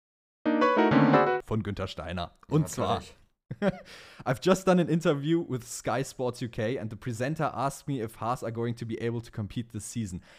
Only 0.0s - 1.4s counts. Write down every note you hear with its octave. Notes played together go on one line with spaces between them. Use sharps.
A#3 D4 D#4
B4 C#5 B5 C#6
A3 D#4 E4 F#4 A#4 F#5
D3 D#3 A3 A#3 C4 C#4
F#4 G#4 C5 D5 B5 E6
F#4 B4